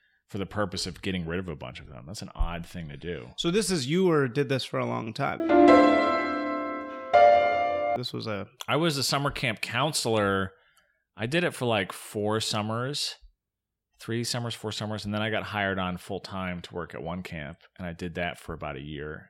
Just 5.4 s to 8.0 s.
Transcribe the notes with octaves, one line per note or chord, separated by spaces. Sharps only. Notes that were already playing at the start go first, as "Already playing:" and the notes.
Already playing: E4
D4 F4
C5 E5
D5 F5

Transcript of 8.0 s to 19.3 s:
This was a I was a summer camp counselor. I did it for like four summers, three summers, four summers, and then I got hired on full time to work at one camp, and I did that for about a year.